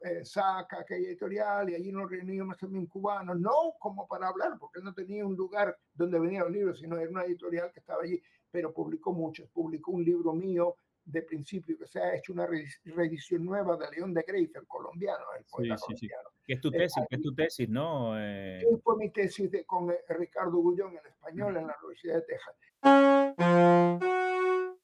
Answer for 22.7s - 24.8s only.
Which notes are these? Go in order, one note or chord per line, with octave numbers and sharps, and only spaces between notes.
C#4
F3
F#4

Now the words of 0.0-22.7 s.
saca aquella editorial y allí nos reuníamos también cubanos, no como para hablar, porque no tenía un lugar donde venían los libros, sino era una editorial que estaba allí pero publicó muchos. Publicó un libro mío de principio que se ha hecho una reedición nueva de León de Greiff, el colombiano, el poeta sí, colombiano. Sí, ¿Qué es tu tesis? ¿Qué es tu tesis, no? Eh... Fue mi tesis de, con eh, Ricardo Gullón en español en la Universidad de Texas.